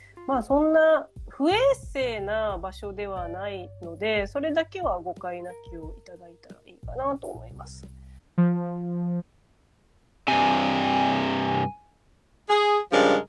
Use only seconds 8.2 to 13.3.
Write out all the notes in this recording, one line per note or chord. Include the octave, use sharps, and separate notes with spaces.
F3
G2 C3 G#5
G#4
G2 C#3 F3 G#3 A#4 D5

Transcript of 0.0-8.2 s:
まあそんな不衛生な場所ではないので、それだけは誤解なきをいただいたらいいかなと思います。